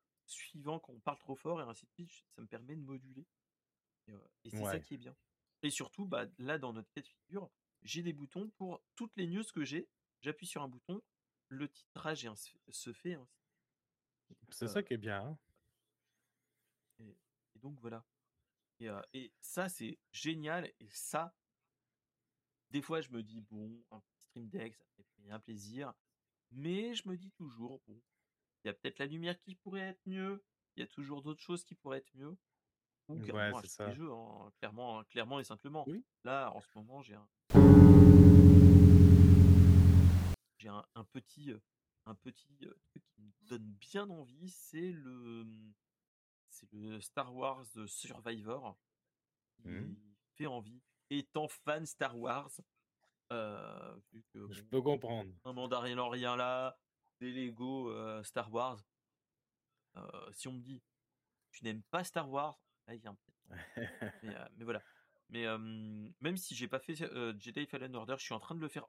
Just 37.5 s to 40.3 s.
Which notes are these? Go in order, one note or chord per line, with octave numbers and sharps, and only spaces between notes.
F1 G2 C#3